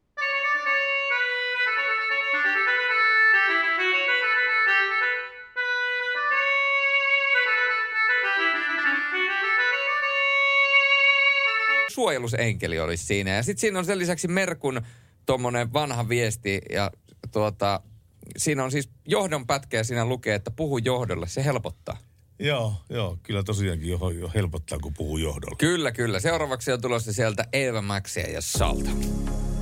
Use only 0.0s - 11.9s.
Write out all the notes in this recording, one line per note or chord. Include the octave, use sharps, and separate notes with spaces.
D5
C#5
C#5
D5
D5
C#5
B4
B4
A4
C#5
A4
A4
C#5
C#5
D4
G4
A4
B4
B4
A4
G4
E4
E4
F#4
C#5
B4
A4
B4
A4
G4
A4
B4
B4
B4
D5
C#5
B4
A4
B4
A4
A4
B4
G4
E4
D4
E4
D4
C#4
D4
F#4
G4
A4
B4
C#5
D5
C#5
A4
A4
C#5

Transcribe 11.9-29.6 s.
suojelusenkeli olisi siinä. Ja sitten siinä on sen lisäksi Merkun tuommoinen vanha viesti ja tuota, siinä on siis johdon pätkä ja siinä lukee, että puhu johdolle, se helpottaa. Joo, joo, kyllä tosiaankin jo, jo helpottaa, kun puhuu johdolla. Kyllä, kyllä. Seuraavaksi on tulossa sieltä Eva Maxia ja Salta.